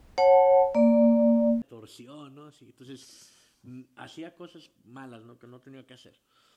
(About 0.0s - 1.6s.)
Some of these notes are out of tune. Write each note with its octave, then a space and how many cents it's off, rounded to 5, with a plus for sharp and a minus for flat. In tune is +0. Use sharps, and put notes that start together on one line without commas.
C#5 -25 F#5 +0 A5 +0
A#3 -10 D5 +0